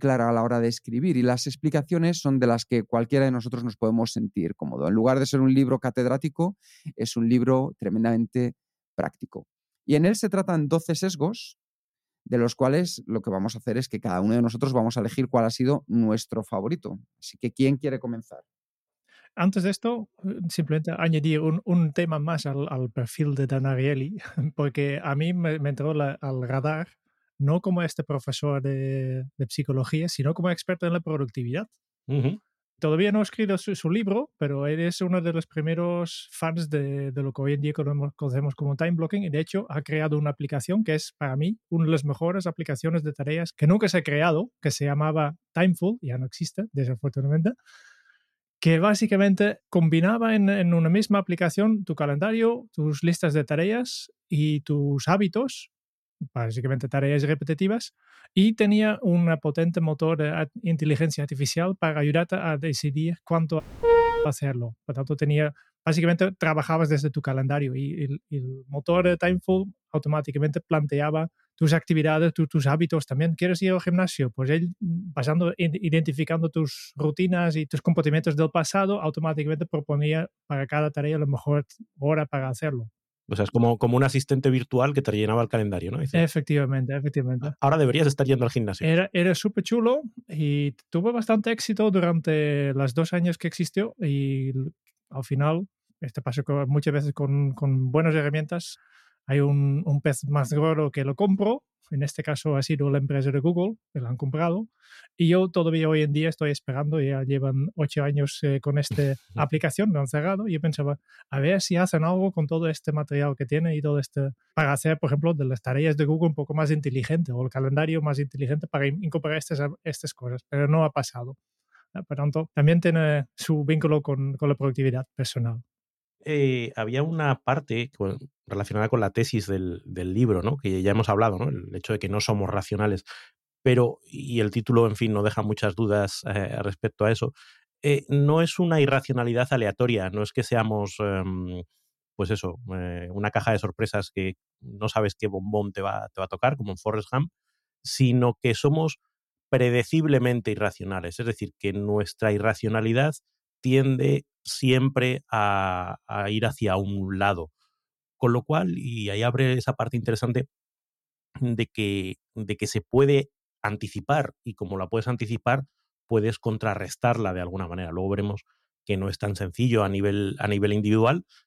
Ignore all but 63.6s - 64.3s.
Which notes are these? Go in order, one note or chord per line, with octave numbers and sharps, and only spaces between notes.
A#4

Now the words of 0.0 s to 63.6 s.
clara a la hora de escribir y las explicaciones son de las que cualquiera de nosotros nos podemos sentir cómodo. En lugar de ser un libro catedrático, es un libro tremendamente práctico. Y en él se tratan 12 sesgos, de los cuales lo que vamos a hacer es que cada uno de nosotros vamos a elegir cuál ha sido nuestro favorito. Así que, ¿quién quiere comenzar? Antes de esto, simplemente añadir un, tema más al, perfil de Dan Ariely, porque a mí me, entró al radar no como este profesor de, psicología, sino como experto en la productividad. Todavía no ha escrito su, libro, pero él es uno de los primeros fans de, lo que hoy en día conocemos como time blocking y de hecho ha creado una aplicación que es para mí una de las mejores aplicaciones de tareas que nunca se ha creado, que se llamaba Timeful, ya no existe, desafortunadamente, que básicamente combinaba en, en una misma aplicación tu calendario, tus listas de tareas y tus hábitos básicamente tareas repetitivas, y tenía un potente motor de inteligencia artificial para ayudarte a decidir cuánto